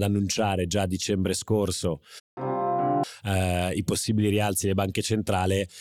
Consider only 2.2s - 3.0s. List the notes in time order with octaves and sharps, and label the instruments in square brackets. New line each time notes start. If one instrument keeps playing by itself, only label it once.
[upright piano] C3 [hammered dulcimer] G3 C4 F4
[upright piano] D3